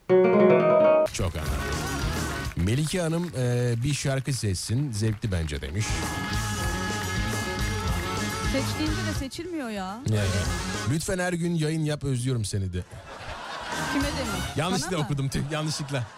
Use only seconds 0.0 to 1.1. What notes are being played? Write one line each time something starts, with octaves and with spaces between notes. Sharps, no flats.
F#3
A#3
G#3
F#3
E3
D#4
E4
C#4 D#4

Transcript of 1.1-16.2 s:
Çok anlamlı. Melike Hanım e, bir şarkı seçsin. Zevkli bence demiş. Seçtiğince de seçilmiyor ya. Yani, lütfen her gün yayın yap özlüyorum seni de. Kime demiş? Yanlışlıkla Bana mı? okudum tüh, yanlışlıkla.